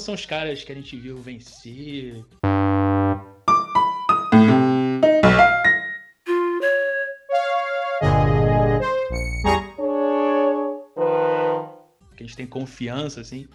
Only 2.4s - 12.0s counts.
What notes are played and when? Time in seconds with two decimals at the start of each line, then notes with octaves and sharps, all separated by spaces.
2.43 G2
3.48 D6
3.75 B5
4.09 D#6
4.32 A2
4.48 C3
5.03 D#4
5.23 B1
5.39 F5
5.65 A#6
6.27 F4
6.61 C#5
7.29 C#5 F5
8.00 G1 G2 A#2 D3 G#4 D#5
8.79 C5
9.09 A#1 C#7
9.42 A1 E2 G3 G#4 A#5 C#6
9.80 D4 G#4 C#5
10.97 D#3 F3 B4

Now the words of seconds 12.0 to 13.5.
que a gente tem confiança, assim.